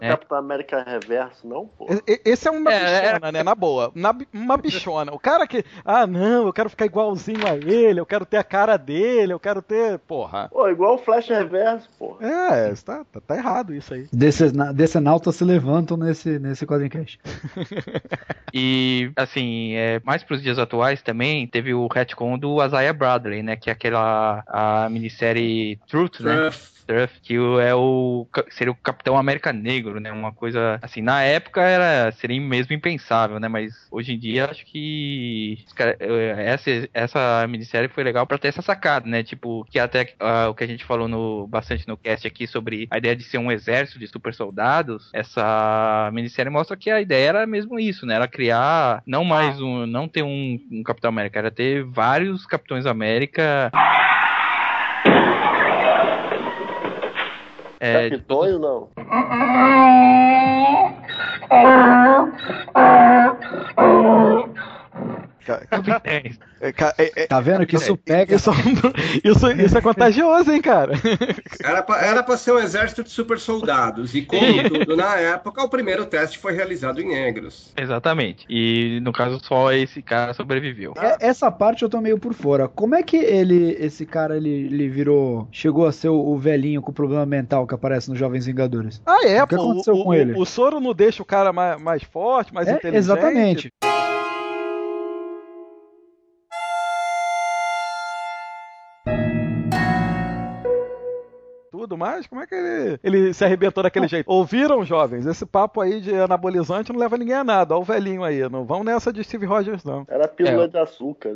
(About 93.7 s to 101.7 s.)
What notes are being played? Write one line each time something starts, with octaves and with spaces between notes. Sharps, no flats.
E4 F4 G#4
F5 A5
A1 A#2 D#3 D#5 E5 G#5
A#1 F#4 C#5 A#6
B4